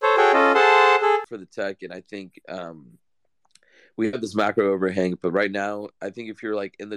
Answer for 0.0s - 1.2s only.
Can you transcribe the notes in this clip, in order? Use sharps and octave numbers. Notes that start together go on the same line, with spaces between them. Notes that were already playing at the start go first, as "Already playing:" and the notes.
A4 C5 C#5
F#4 G#4 A4 C#5 G5
C#4 F4 A4 D#5
G#4 A4 C5 F#5 A5 C6
G#4 A4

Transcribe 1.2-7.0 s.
for the tech. And I think um, we have this macro overhang, but right now, I think if you're like in the